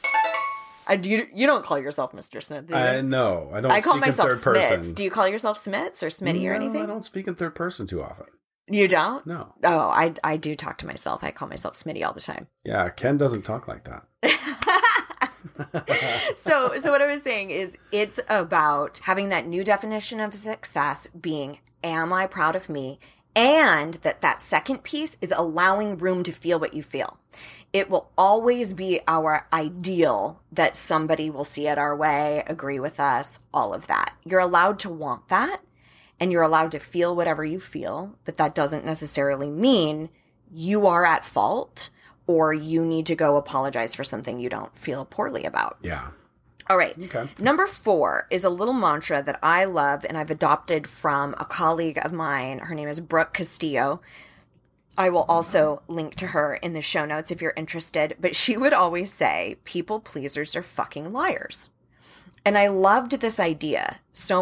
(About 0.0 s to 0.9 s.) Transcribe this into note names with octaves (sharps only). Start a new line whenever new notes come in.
C#6
A5
E5
C#6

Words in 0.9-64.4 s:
I, do you, you don't call yourself Mr. Smith, do you? Uh, I know. I don't I call speak in myself third Smits. person. Do you call yourself Smits or Smitty or anything? I don't speak in third person too often. You don't? No. Oh, I I do talk to myself. I call myself Smitty all the time. Yeah, Ken doesn't talk like that. so so what I was saying is it's about having that new definition of success being am I proud of me? And that that second piece is allowing room to feel what you feel. It will always be our ideal that somebody will see it our way, agree with us, all of that. You're allowed to want that and you're allowed to feel whatever you feel, but that doesn't necessarily mean you are at fault or you need to go apologize for something you don't feel poorly about. Yeah. All right. Okay. Number four is a little mantra that I love and I've adopted from a colleague of mine. Her name is Brooke Castillo. I will also link to her in the show notes if you're interested. But she would always say, people pleasers are fucking liars. And I loved this idea so